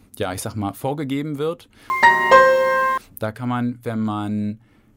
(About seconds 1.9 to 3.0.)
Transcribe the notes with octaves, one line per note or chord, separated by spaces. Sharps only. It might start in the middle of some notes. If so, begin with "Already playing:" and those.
Already playing: C6 C7
A#5 A#6
C5 C6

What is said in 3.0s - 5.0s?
Da kann man, wenn man